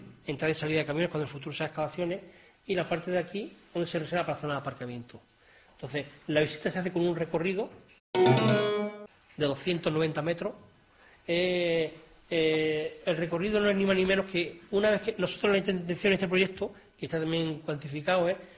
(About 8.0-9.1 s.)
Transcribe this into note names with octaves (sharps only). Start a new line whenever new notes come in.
F#3
C3
A3
G#3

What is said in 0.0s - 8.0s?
entrada y salida de camiones cuando en el futuro sean excavaciones, y la parte de aquí, donde se reserva para zona de aparcamiento. Entonces, la visita se hace con un recorrido